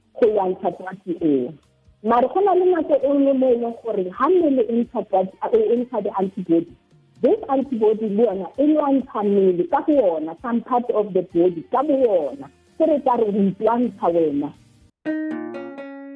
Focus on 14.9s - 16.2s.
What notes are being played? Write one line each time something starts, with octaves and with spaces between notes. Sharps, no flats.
D#4
A#2
C#4
C#4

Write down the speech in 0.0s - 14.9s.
go lwantsha twatsi eo. Mare go na le nako e nngwe mo e leng gore ga mmele e ntsha di-antibody this antibody le yona e lwantsha mmele ka some part of the body ka bo yona se re tla re o wena.